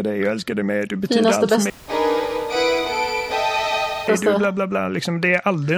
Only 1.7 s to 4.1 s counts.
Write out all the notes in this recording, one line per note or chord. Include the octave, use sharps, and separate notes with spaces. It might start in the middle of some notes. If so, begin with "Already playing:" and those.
D4 D#4 G#4 A#4 B4
E4 B4 F#5 D#6 D7
B3 A4 D7
A4 D#5 E5 G5 A5 D#6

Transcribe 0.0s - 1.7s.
dig, jag älskar dig med, du betyder Finaste, allt för